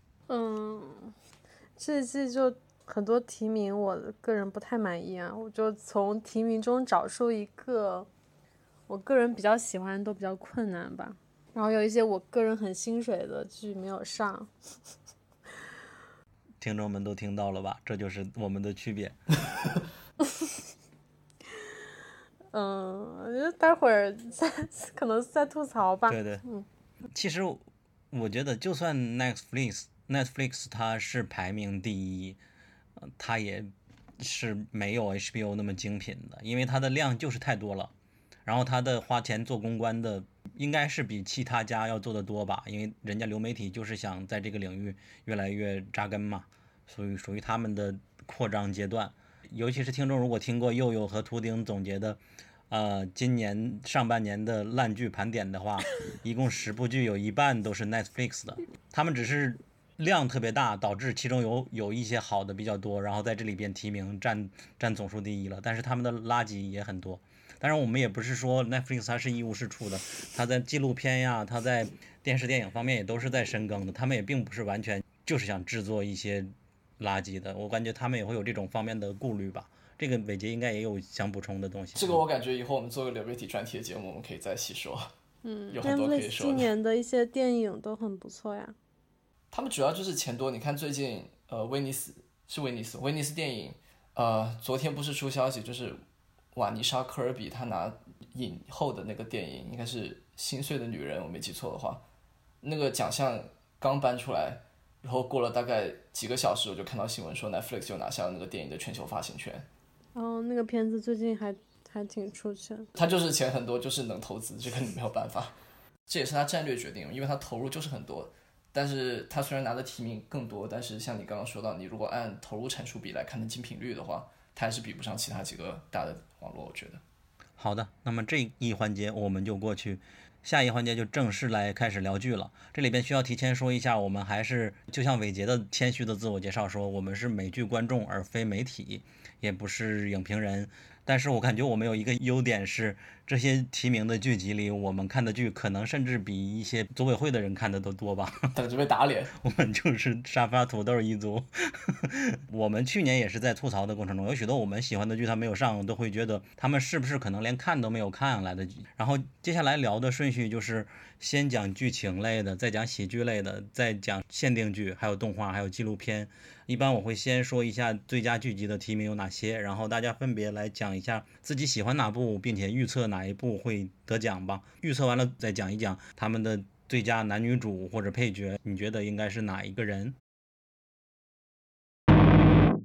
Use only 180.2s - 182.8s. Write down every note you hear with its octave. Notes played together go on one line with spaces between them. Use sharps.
A1 G2 D#3